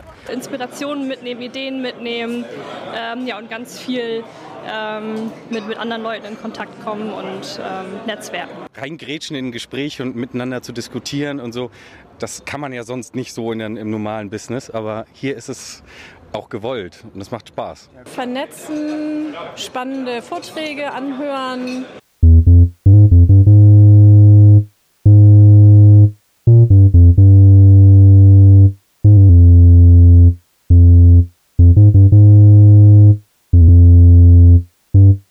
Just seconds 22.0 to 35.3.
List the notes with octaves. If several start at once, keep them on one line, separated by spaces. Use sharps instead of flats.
E2
F2
G2
G#2
F2
G2
G#2
G#2
A#2
G2
F2
G2
G#2
G2
F2
F2
F2
G#2
G2
G#2
F2
E2
F2
G2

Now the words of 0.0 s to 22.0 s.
Inspirationen mitnehmen, Ideen mitnehmen ähm, ja, und ganz viel ähm, mit, mit anderen Leuten in Kontakt kommen und ähm, Netzwerken. Reingrätschen in ein Gespräch und miteinander zu diskutieren und so, das kann man ja sonst nicht so in, im normalen Business, aber hier ist es auch gewollt und es macht Spaß. Vernetzen, spannende Vorträge anhören,